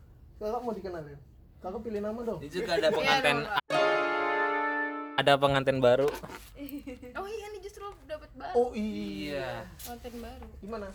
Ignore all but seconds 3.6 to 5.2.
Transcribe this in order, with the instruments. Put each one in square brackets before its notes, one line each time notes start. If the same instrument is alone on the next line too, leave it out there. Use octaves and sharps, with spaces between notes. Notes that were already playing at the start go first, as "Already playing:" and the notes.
[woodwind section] D4 A4 [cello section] F4 G#4 [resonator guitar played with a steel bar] C#5 D#5 F5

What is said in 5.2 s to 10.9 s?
ada pengantin baru. Oh iya ini justru dapat baru. Oh iya. Konten baru. Gimana?